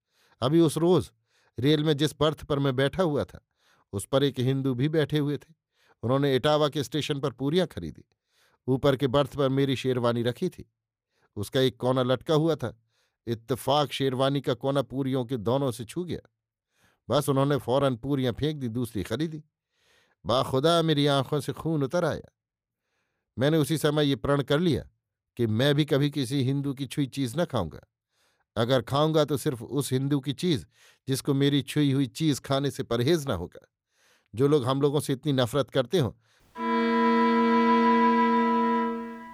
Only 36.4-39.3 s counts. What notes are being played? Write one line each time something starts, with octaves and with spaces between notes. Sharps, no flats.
A#3 E4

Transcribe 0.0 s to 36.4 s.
अभी उस रोज रेल में जिस बर्थ पर मैं बैठा हुआ था, उस पर एक हिंदू भी बैठे हुए थे। उन्होंने इटावा के स्टेशन पर पूरियाँ खरीदी। ऊपर के बर्थ पर मेरी शेरवानी रखी थी। उसका एक कोना लटका हुआ था। इत्तफाक शेरवानी का कोना पूरियों के दोनों से छू गया। बस उन्होंने फ़ौरन पूरियाँ फेंक दी, दूसरी खरीदी। बाखुदा मेरी आँखों से खून उतर आया। मैंने उसी समय ये प्रण कर लिया कि मैं भी कभी किसी हिंदू की छुई चीज़ न खाऊँगा। अगर खाऊँगा तो सिर्फ़ उस हिंदू की चीज़ जिसको मेरी छुई हुई चीज़ खाने से परहेज न होगा। जो लोग हम लोगों से इतनी नफरत करते हो,